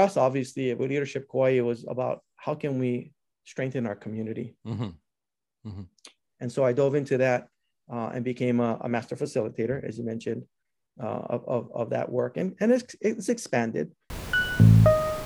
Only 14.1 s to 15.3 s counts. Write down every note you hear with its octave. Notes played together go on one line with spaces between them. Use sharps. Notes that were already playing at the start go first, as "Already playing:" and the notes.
F#6
A1
D#5